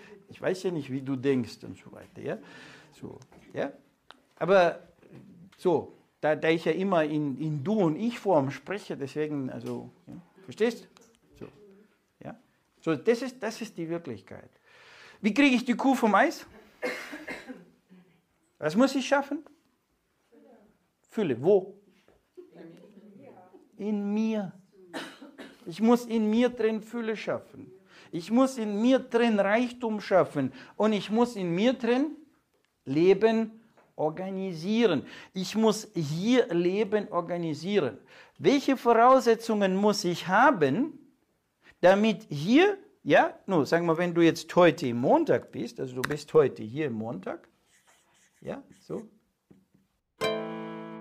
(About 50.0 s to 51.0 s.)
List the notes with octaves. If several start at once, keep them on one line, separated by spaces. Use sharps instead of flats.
E3 A3 A4 C5 D#5 E5 G5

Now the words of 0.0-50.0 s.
ich weiß ja nicht, wie du denkst und so weiter, ja. So, ja. Aber so, da, da ich ja immer in, in Du und Ich-Form spreche, deswegen, also, ja, verstehst? So, ja. So, das ist, das ist die Wirklichkeit. Wie kriege ich die Kuh vom Eis? Was muss ich schaffen? Fülle. Wo? In mir. Ich muss in mir drin Fülle schaffen. Ich muss in mir drin Reichtum schaffen. Und ich muss in mir drin Leben organisieren. Ich muss hier Leben organisieren. Welche Voraussetzungen muss ich haben, damit hier ja, nun, sagen wir, wenn du jetzt heute Montag bist, also du bist heute hier Montag, ja, so.